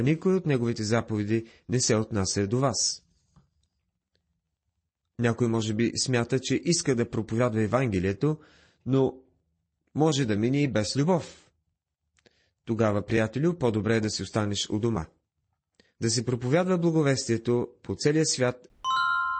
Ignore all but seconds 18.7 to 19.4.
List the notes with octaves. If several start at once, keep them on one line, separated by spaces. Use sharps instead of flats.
C6
E6
F6